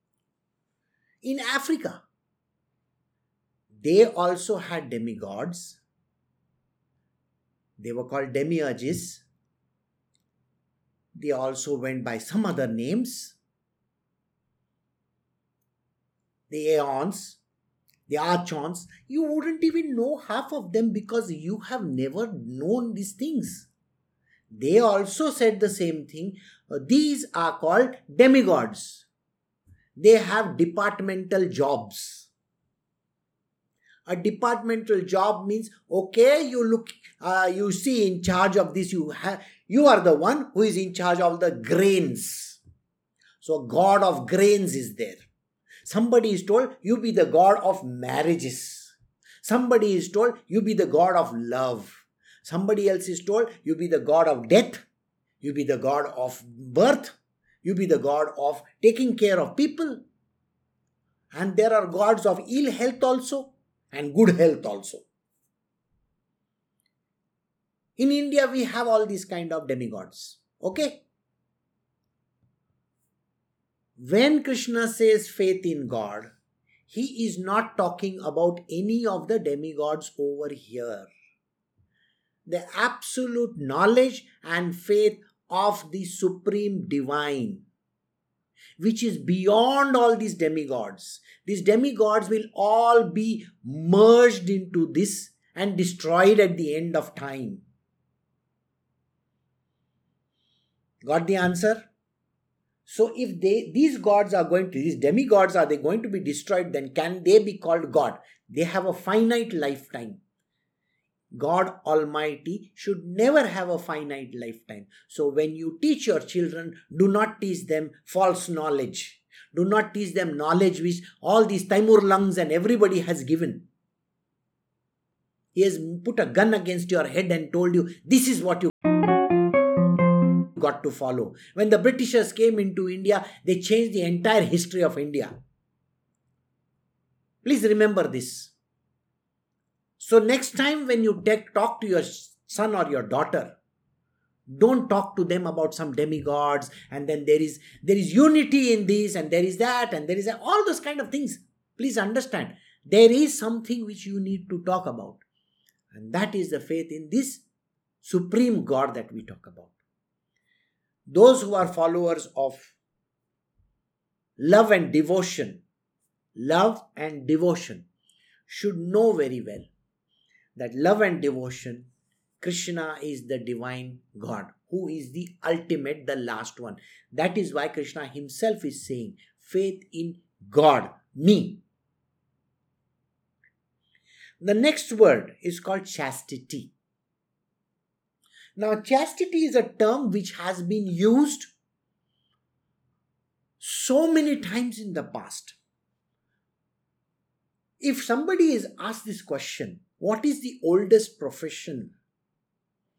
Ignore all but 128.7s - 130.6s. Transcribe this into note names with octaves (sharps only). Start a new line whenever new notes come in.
F3 D#4
G#4
C#4 F#4
F3 F4
C4 C#5
F3
F3 C5
C4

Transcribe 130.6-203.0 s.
got to follow. When the Britishers came into India, they changed the entire history of India. Please remember this. So, next time when you take, talk to your son or your daughter, don't talk to them about some demigods and then there is there is unity in this and there is that and there is that, all those kind of things please understand there is something which you need to talk about and that is the faith in this supreme God that we talk about. those who are followers of love and devotion, love and devotion should know very well that love and devotion, Krishna is the divine God, who is the ultimate, the last one. That is why Krishna himself is saying, faith in God, me. The next word is called chastity. Now, chastity is a term which has been used so many times in the past. If somebody is asked this question, what is the oldest profession?